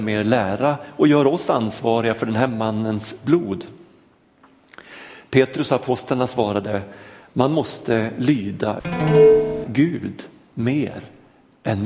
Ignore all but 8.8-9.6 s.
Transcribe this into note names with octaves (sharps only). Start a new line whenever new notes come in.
F3
B3
D#3
A3
D#4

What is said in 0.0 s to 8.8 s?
med er lära och gör oss ansvariga för den här mannens blod. Petrus och apostlarna svarade, man måste lyda